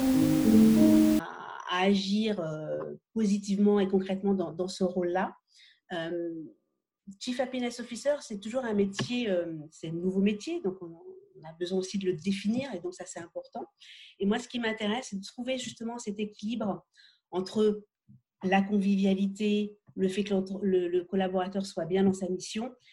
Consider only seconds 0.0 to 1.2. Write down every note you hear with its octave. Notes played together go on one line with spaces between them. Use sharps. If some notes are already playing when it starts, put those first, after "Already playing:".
Already playing: C4
D#3
A3
D#4